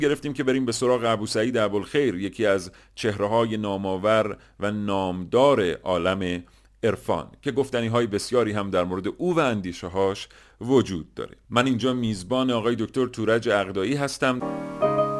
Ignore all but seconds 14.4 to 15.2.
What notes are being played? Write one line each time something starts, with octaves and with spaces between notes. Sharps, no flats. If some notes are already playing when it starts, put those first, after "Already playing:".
Already playing: D#3 G3 A#3 C#4 G4
C#3 G#3 D#4 D#5
D#5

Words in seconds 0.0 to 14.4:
گرفتیم که بریم به سراغ ابو سعید ابوالخیر یکی از چهره های نامآور و نامدار عالم عرفان که گفتنی های بسیاری هم در مورد او و اندیشه هاش وجود داره. من اینجا میزبان آقای دکتر تورج اقدایی هستم